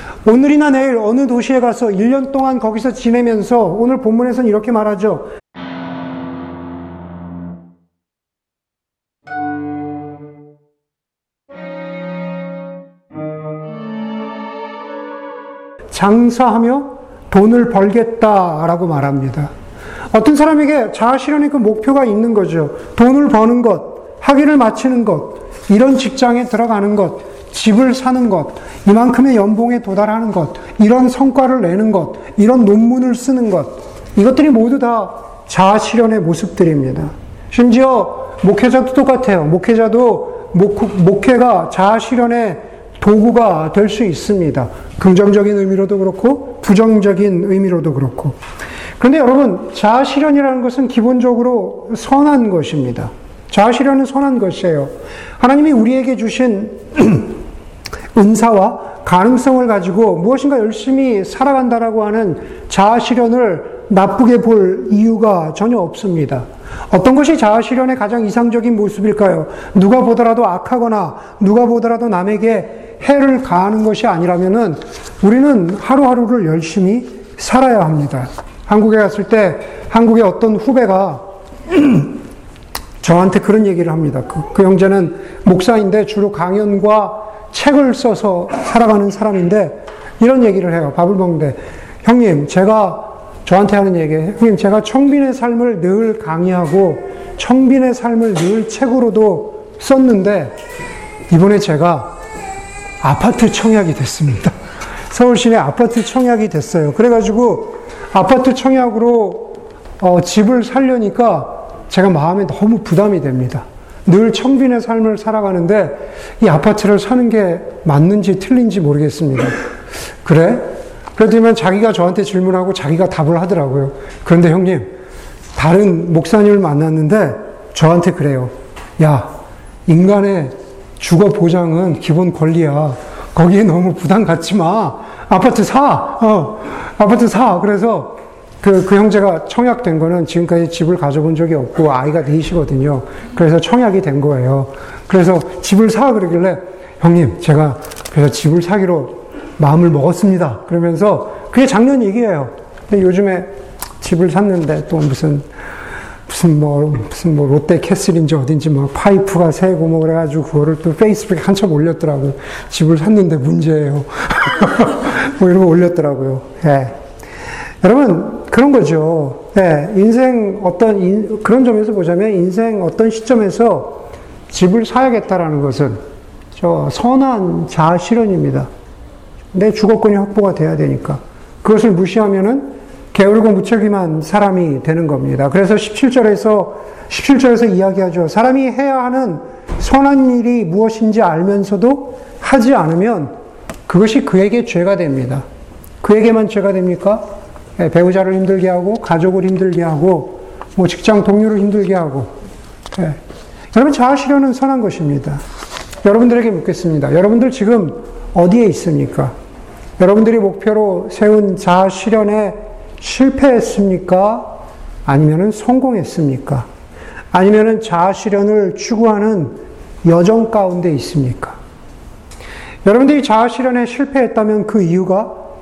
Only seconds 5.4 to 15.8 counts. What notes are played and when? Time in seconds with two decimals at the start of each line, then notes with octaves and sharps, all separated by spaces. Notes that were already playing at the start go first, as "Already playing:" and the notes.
5.56 F2 E3
9.27 G2 D3 F#5
11.50 F3 C#4 D#4
13.12 D#3
13.63 A3 C#4 A4 D5 A#5
14.74 D4 B4 C#5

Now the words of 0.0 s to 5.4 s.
오늘이나 내일 어느 도시에 가서 1년 동안 거기서 지내면서 오늘 본문에서는 이렇게 말하죠.